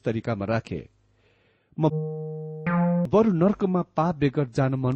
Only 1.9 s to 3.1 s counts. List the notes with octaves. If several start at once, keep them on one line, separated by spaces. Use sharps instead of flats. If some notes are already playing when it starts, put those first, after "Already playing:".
Already playing: D#3
F3